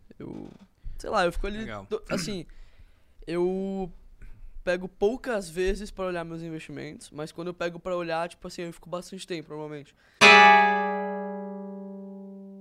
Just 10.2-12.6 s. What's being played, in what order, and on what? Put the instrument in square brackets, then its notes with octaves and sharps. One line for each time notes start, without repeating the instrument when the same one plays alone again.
[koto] G3 G#4 D5 E5 F#5 G#5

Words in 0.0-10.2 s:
Eu. Sei lá, eu fico ali. Do- assim, eu pego poucas vezes pra olhar meus investimentos, mas quando eu pego pra olhar, tipo assim, eu fico bastante tempo, normalmente.